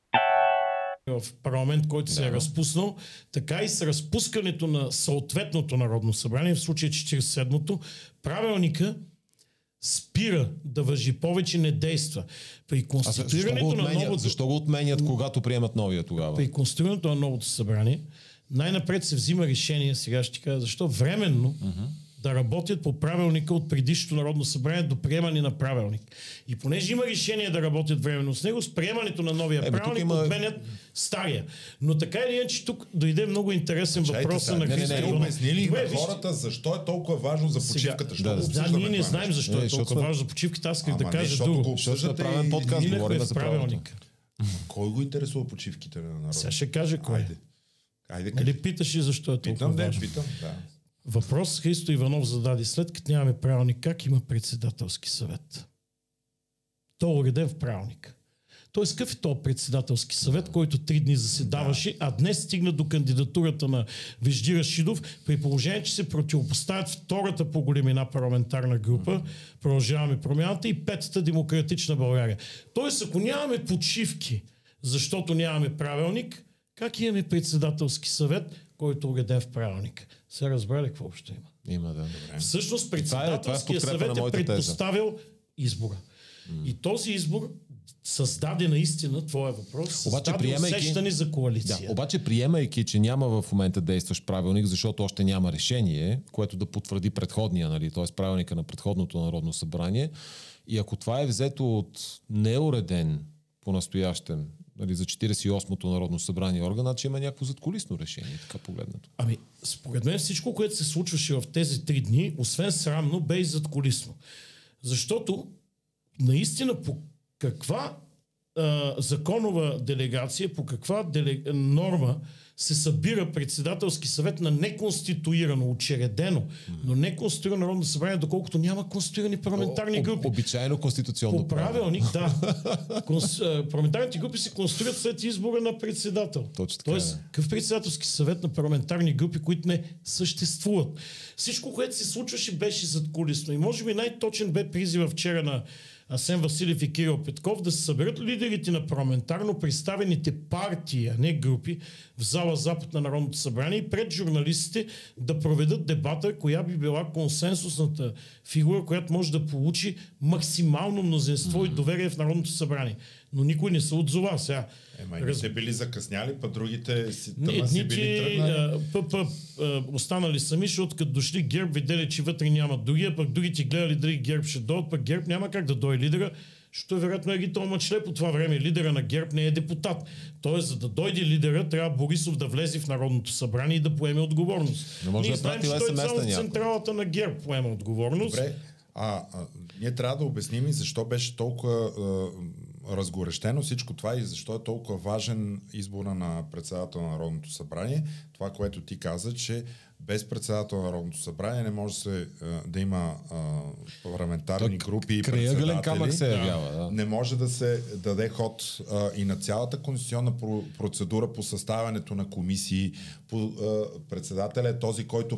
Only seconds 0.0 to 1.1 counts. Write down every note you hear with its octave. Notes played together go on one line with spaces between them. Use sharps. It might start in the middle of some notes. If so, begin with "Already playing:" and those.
C#5 E5 F#5 G5 A5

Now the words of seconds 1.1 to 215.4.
в парламент, който да. се е разпуснал, така и с разпускането на съответното народно събрание, в случая 47-то, правилника спира да въжи повече, не действа. При конституирането на новото... Защо го отменят, когато приемат новия тогава? При конституирането на новото събрание най-напред се взима решение, сега ще кажа защо, временно uh-huh да работят по правилника от предишното Народно събрание до приемане на правилник. И понеже има решение да работят временно с него, с приемането на новия е, правилник има... отменят стария. Но така или иначе тук дойде много интересен въпрос на Христо Не, не, не, обяснили на хората защо е толкова важно за почивката. Сега, да, да, ние не знаем защо не, е толкова важно за почивката. Аз исках да кажа друго. Защото е правен подкаст, говорим за правилника. Кой го интересува почивките на народа? Сега ще каже кой. Айде. Айде, Нали питаш и защо е толкова питам, важно? Питам, да. Въпрос Христо Иванов зададе след като нямаме правилник, как има председателски съвет? То е уреден в правилник. Тоест, какъв е то председателски съвет, който три дни заседаваше, а днес стигна до кандидатурата на Вежди Рашидов, при положение, че се противопоставят втората по големина парламентарна група, продължаваме промяната и петата демократична България. Тоест, ако нямаме почивки, защото нямаме правилник, как имаме председателски съвет, който е уреден в правилника? Се разбрали какво общо има? Има, да. Добре. Всъщност председателския това е, това е съвет е предпоставил теза. избора. Mm. И този избор създаде наистина твоя въпрос, обаче, приемайки, усещане за коалиция. Да, обаче приемайки, че няма в момента действащ правилник, защото още няма решение, което да потвърди предходния, нали, т.е. правилника на предходното Народно събрание, и ако това е взето от неуреден по-настоящем нали, за 48-то Народно събрание органа, че има някакво задколисно решение, така погледнато. Ами, според мен всичко, което се случваше в тези три дни, освен срамно, бе и задколисно. Защото наистина по каква а, законова делегация, по каква делег... норма се събира председателски съвет на неконституирано, учредено, но неконституирано народно събрание, доколкото няма конституирани парламентарни групи. Обичайно конституционно По правилник, да. Конс... парламентарните групи се конституират след избора на председател. Точно така, Тоест, какъв председателски съвет на парламентарни групи, които не съществуват. Всичко, което се случваше, беше задкулисно. И може би най-точен бе призива вчера на Асен Василев и Кирил Петков да се съберат лидерите на парламентарно представените партии, а не групи, в зала Запад на Народното събрание пред журналистите да проведат дебата, коя би била консенсусната фигура, която може да получи максимално мнозинство mm-hmm. и доверие в Народното събрание. Но никой не се отзова сега. Ема Раз... не били закъсняли, па другите си, не, едните, си били тръгнали. Останали сами, защото като дошли ГЕРБ, видели, че вътре няма другия, пък другите гледали дали ГЕРБ ще дойдат, пък ГЕРБ няма как да дойде лидера, защото вероятно е ги то мъчле по това време. Лидера на ГЕРБ не е депутат. Тоест, за да дойде лидера, трябва Борисов да влезе в Народното събрание и да поеме отговорност. Не може Ние да знаем, че той само централата на ГЕРБ поема отговорност. Добре, а, а ние трябва да обясним и защо беше толкова а, разгорещено всичко това и защо е толкова важен избора на председател на Народното събрание. Това, което ти каза, че без председател на Народното събрание не може се, да има а, парламентарни Так, групи и крайъгълен камък се явява, да. Не може да се даде ход а, и на цялата конституционна про- процедура по съставянето на комисии. По, а, председателя е този, който